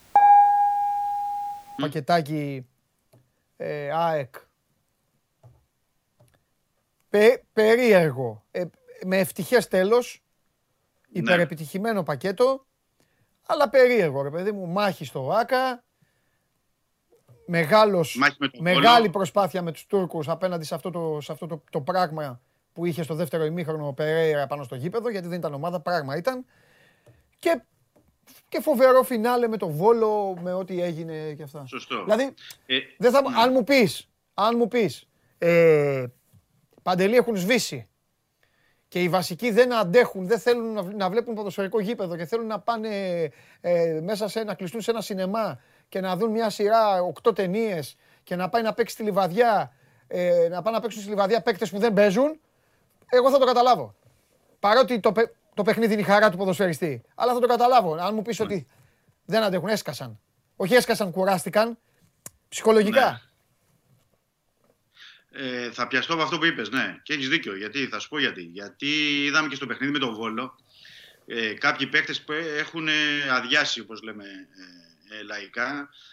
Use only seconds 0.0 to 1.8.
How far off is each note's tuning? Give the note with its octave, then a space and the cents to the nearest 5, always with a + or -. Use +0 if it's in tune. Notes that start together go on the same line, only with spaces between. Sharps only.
G#5 -30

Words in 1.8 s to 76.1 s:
πακετάκι ε, ΑΕΚ; Πε, περίεργο, ε, με ευτυχές τέλος, Ναι. Υπερεπιτυχημένο πακέτο, αλλά περίεργο ρε παιδί μου, μάχη στο ΆΚΑ, μεγάλος, Μάχη με τον μεγάλη Βόλο. προσπάθεια με τους Τούρκους απέναντι σε αυτό, το, σε αυτό το, το πράγμα που είχε στο δεύτερο ημίχρονο ο Περέιρα πάνω στο γήπεδο, γιατί δεν ήταν ομάδα, πράγμα ήταν. Και, και φοβερό φινάλε με το Βόλο, με ό,τι έγινε και αυτά. Σωστό. Δηλαδή, Ε, δεν θα, ναι. αν μου πεις, αν μου πεις, ε, Παντελή έχουν σβήσει και οι βασικοί δεν αντέχουν, δεν θέλουν να, β- να βλέπουν ποδοσφαιρικό γήπεδο και θέλουν να πάνε ε, μέσα σε να κλειστούν σε ένα σινεμά και να δουν μια σειρά οκτώ ταινίες και να πάει να παίξει στη λιβαδιά, ε, να πάνε να παίξουν στη λιβαδιά παίκτες που δεν παίζουν, εγώ θα το καταλάβω. Παρότι το, παι- το παιχνίδι είναι η χαρά του ποδοσφαιριστή. Αλλά θα το καταλάβω. Αν μου πεις ότι δεν αντέχουν, έσκασαν. Όχι έσκασαν, κουράστηκαν. Ψυχολογικά. Ναι. Ε, θα πιαστώ από αυτό που είπες, ναι. Και έχεις δίκιο. Γιατί, θα σου πω γιατί. Γιατί είδαμε και στο παιχνίδι με τον Βόλο ε, κάποιοι παίκτες που έχουν ε, αδειάσει, όπως λέμε ε, ε, λαϊκά,